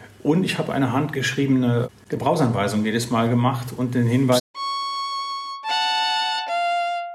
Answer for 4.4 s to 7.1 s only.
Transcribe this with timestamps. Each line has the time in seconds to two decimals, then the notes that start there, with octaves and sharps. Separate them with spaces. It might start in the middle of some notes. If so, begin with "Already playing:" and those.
4.57 C#6
5.64 F#5 A5
6.48 F5